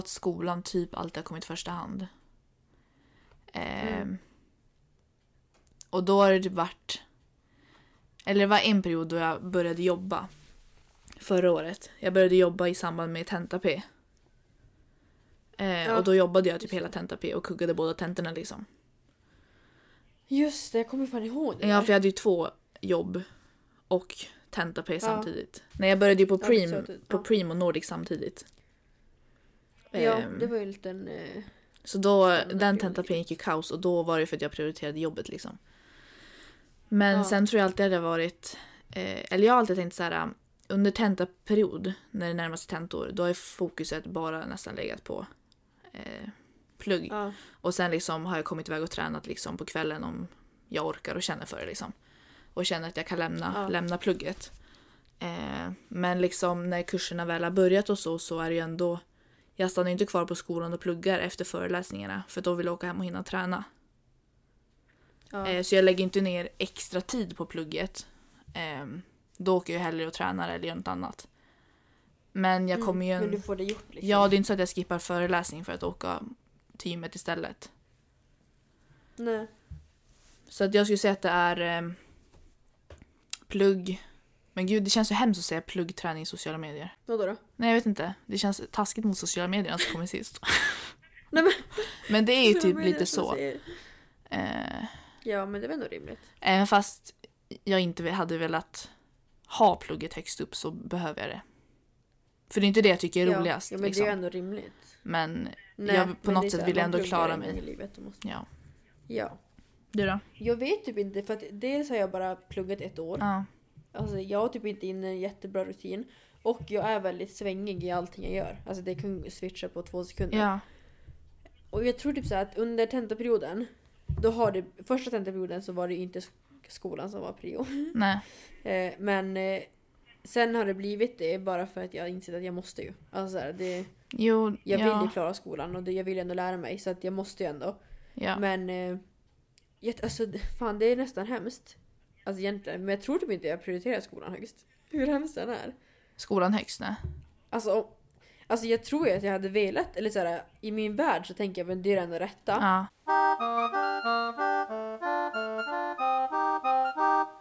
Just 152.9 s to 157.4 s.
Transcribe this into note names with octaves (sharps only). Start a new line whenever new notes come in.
D#4 G4
A#3 D#6
D6
D#6
D4 G4
F6
A#3
D4 G4
A3
D4 F4
A3 F6
F6
D4 F4
C4 D#6
D#4 G4
C4 D#6
F6
D#4 G4